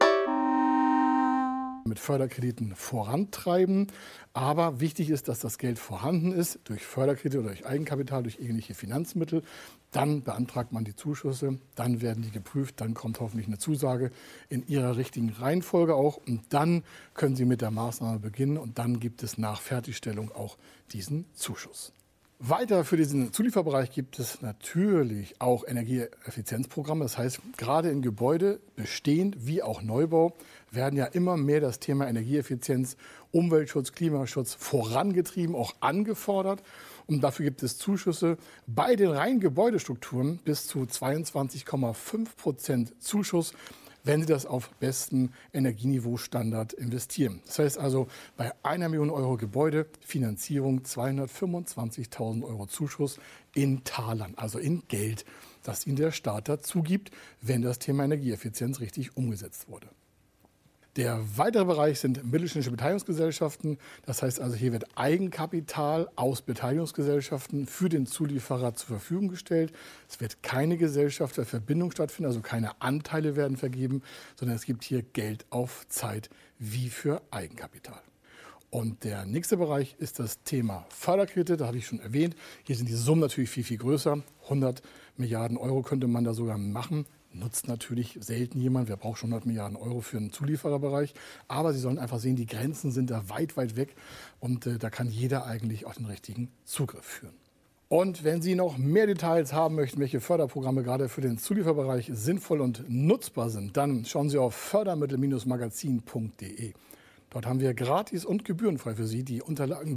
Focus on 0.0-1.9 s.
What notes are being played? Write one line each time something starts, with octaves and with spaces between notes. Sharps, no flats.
E4 G4 C#5 D5
C4 D#4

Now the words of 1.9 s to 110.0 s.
mit Förderkrediten vorantreiben. Aber wichtig ist, dass das Geld vorhanden ist durch Förderkredite oder durch Eigenkapital, durch irgendwelche Finanzmittel. Dann beantragt man die Zuschüsse, dann werden die geprüft, dann kommt hoffentlich eine Zusage in ihrer richtigen Reihenfolge auch und dann können Sie mit der Maßnahme beginnen und dann gibt es nach Fertigstellung auch diesen Zuschuss. Weiter für diesen Zulieferbereich gibt es natürlich auch Energieeffizienzprogramme. Das heißt, gerade in Gebäude, bestehend wie auch Neubau, werden ja immer mehr das Thema Energieeffizienz, Umweltschutz, Klimaschutz vorangetrieben, auch angefordert. Und dafür gibt es Zuschüsse bei den reinen Gebäudestrukturen bis zu 22,5 Prozent Zuschuss wenn Sie das auf besten Energieniveau-Standard investieren. Das heißt also, bei einer Million Euro Gebäude Finanzierung 225.000 Euro Zuschuss in Talern, also in Geld, das Ihnen der Staat dazu gibt, wenn das Thema Energieeffizienz richtig umgesetzt wurde. Der weitere Bereich sind mittelständische Beteiligungsgesellschaften. Das heißt also, hier wird Eigenkapital aus Beteiligungsgesellschaften für den Zulieferer zur Verfügung gestellt. Es wird keine Gesellschaft der Verbindung stattfinden, also keine Anteile werden vergeben, sondern es gibt hier Geld auf Zeit wie für Eigenkapital. Und der nächste Bereich ist das Thema Förderkredite, da hatte ich schon erwähnt. Hier sind die Summen natürlich viel, viel größer. 100 Milliarden Euro könnte man da sogar machen nutzt natürlich selten jemand. Wer braucht schon 100 Milliarden Euro für einen Zuliefererbereich? Aber Sie sollen einfach sehen, die Grenzen sind da weit, weit weg und äh, da kann jeder eigentlich auch den richtigen Zugriff führen. Und wenn Sie noch mehr Details haben möchten, welche Förderprogramme gerade für den Zulieferbereich sinnvoll und nutzbar sind, dann schauen Sie auf fördermittel-magazin.de. Dort haben wir gratis und gebührenfrei für Sie die Unterlagen